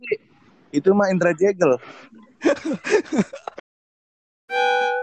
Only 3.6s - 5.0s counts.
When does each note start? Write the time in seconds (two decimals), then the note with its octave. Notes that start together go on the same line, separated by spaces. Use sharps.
4.51 B4 G5 G#5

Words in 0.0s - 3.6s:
itu mah Indra Jegel.